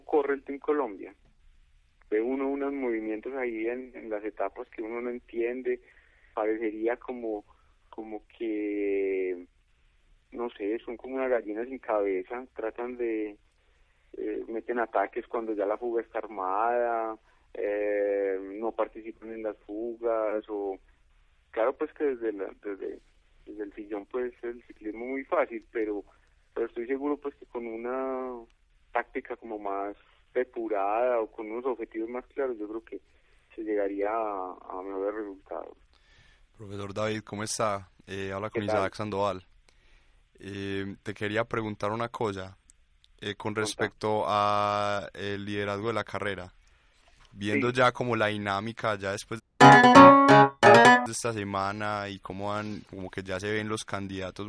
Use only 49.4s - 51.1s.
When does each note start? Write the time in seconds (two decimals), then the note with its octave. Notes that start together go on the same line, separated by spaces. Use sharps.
49.61 C#3 B3
49.64 G#3
49.72 B3
49.83 B3
49.95 B2 F#3 C#4
50.28 C#3 G#3
50.63 A#2 G#3
50.74 A#3
50.85 B3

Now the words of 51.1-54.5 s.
de esta semana y cómo han, como que ya se ven los candidatos